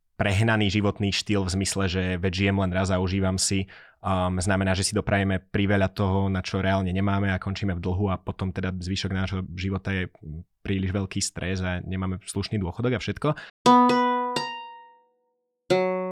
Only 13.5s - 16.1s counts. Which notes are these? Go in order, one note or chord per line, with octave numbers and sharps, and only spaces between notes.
B3
B4
A#5
F#3